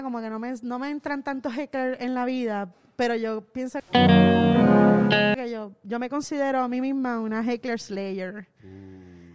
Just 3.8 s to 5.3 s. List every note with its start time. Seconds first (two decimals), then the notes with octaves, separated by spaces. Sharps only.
3.94 F#2 D#3 F#3 B3
4.09 A#3
4.53 C#3 F3 G#3 B3
5.12 G#3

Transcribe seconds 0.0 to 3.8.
Como que no me, no me entran tantos hecklers en la vida, pero yo pienso